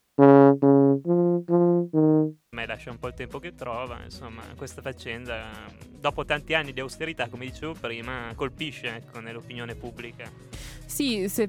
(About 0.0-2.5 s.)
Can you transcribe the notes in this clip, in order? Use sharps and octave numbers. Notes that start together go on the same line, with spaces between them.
C#3
C#3
F3
F3
D#3